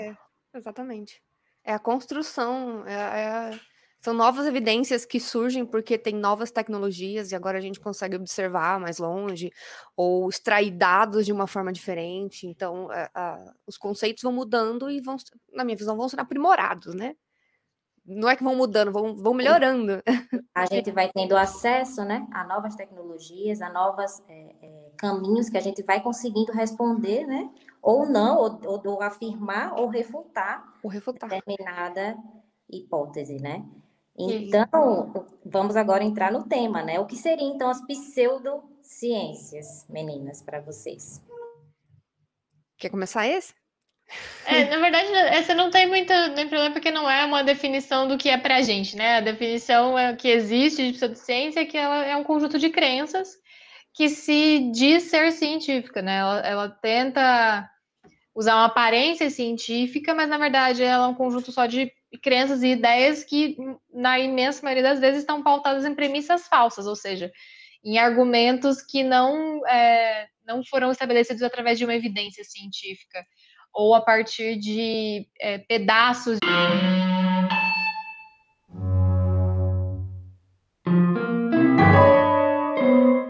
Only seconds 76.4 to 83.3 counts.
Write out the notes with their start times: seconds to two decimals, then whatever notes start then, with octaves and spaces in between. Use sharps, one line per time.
76.43 F4 C5
76.69 F#3
77.51 A5
78.74 F#2
80.87 F3
81.16 A#3
81.52 C3 E4
81.78 G1 F3 A#3 G#4 G5 B6
81.93 D4 C#5 D#5 B5
82.77 B3 C5